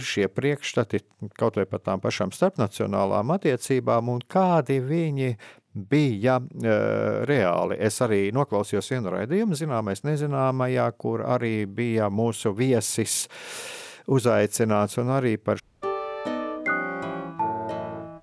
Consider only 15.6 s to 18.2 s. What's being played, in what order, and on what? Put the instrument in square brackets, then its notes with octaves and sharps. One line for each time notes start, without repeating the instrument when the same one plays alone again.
[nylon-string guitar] G4 [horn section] A4 D5
[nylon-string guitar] B3 D#4 D#5
[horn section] F3 G3 C#4 [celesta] D#6 F#6 C7
[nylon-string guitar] E3
[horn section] F#2 A2 [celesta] A5
[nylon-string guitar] E3 D#5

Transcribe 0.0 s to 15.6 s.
šie priekšstati kaut vai par tām pašām starpnacionālām attiecībām un kādi viņi bija uh, reāli. Es arī noklausījos vienu raidījumu, zināmais nezināmajā, kur arī bija mūsu viesis uh, uzaicināts un arī par